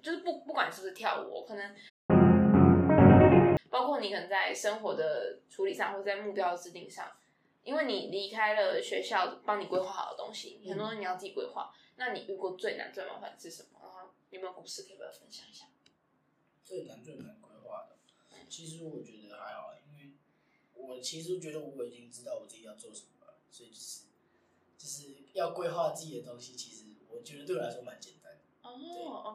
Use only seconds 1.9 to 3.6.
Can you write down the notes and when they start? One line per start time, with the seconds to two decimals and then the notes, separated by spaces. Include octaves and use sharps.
2.10 F#2 C#3 F3 G#3 C4
2.54 F#2 C#3 F3
2.89 D#4
2.98 G#1 F#2 C#3 F#3 A#3 C#4
3.10 C4 D#4
3.20 D#4 F#4
3.32 F4 G#4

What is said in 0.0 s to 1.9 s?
就是不不管是不是跳舞，可能